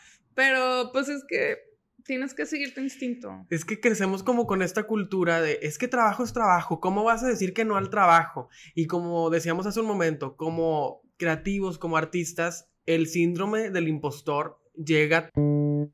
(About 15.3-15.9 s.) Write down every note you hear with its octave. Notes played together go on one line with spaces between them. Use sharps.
D3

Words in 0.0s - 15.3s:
Pero pues es que tienes que seguir tu instinto. Es que crecemos como con esta cultura de, es que trabajo es trabajo, ¿cómo vas a decir que no al trabajo? Y como decíamos hace un momento, como creativos, como artistas, el síndrome del impostor llega